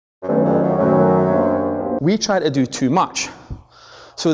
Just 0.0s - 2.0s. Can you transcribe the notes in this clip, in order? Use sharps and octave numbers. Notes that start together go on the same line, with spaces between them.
F#2
G2 D#3 F#3 A3 C#4
F2
F#2
F#2 D#3 F#3 A3 C#4
A#3 D4 G4 C5
A#3 D4 G4 C5